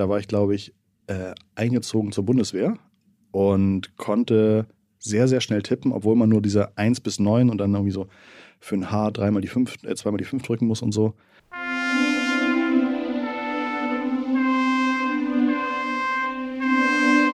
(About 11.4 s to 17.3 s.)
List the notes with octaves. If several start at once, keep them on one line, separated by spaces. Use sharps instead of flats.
C4 F4
B3 D4
C4 E4
B3 D4
A4
C4
C4 C5
B3 D4
C5
C4
C4
B3 D4 C5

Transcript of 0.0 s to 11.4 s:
Da war ich, glaube ich, äh, eingezogen zur Bundeswehr und konnte sehr, sehr schnell tippen, obwohl man nur diese 1 bis 9 und dann irgendwie so für ein H dreimal die 5, äh, zweimal die 5 drücken muss und so.